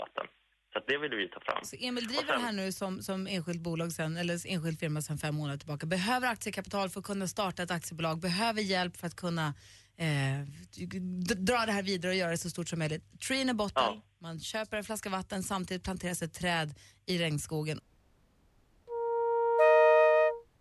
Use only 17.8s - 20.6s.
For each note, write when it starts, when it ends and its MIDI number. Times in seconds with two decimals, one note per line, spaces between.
18.90 20.39 70
19.59 20.28 75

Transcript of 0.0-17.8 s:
vatten. Så det vill vi ta fram. Så Emil driver sen- det här nu som, som enskilt bolag sen, eller enskild firma sedan fem månader tillbaka. Behöver aktiekapital för att kunna starta ett aktiebolag, behöver hjälp för att kunna dra det här vidare och göra det så stort som möjligt. Tree in a bottle, man köper en flaska vatten, samtidigt planteras ett träd i regnskogen.